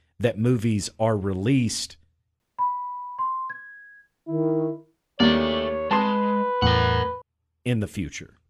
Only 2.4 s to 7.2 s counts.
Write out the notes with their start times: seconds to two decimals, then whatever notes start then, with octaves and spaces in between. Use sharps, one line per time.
2.59 B5
3.19 C6
3.50 G#6
4.27 D#3 E4
5.20 D#2 A3 C#5 D5
5.91 G#3 B4 A5 C6
6.62 E2 A2 A#4 F#5